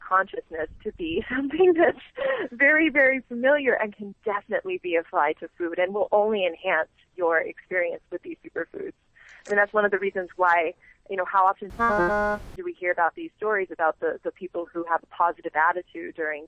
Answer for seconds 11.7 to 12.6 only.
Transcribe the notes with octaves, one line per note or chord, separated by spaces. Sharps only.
A#3
G#3
F3
G#3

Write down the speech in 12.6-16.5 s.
do we hear about these stories about the, the people who have a positive attitude during